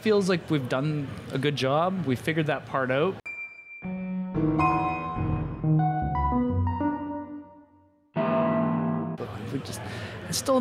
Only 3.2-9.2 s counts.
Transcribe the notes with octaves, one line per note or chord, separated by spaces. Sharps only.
D7
F#3
A1 D#3 E3
E2 F#5 C6 D#7
F#1 A#2 D#3
D#3
F#5
C#2
B5
B3
F#2
A#5
D4
G#2 E3 A#3 G4 E5